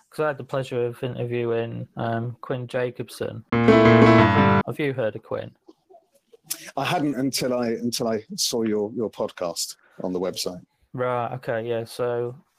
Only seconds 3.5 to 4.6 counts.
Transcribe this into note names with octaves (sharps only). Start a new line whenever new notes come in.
A#2
A3 E4
A#2
A3 E4
G2
D3 G3